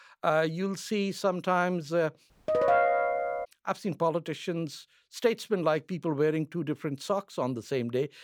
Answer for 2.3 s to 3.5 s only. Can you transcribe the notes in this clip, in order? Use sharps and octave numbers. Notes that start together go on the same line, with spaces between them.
D#5
B4
C#5
F5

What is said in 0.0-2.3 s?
Uh, you'll see sometimes uh,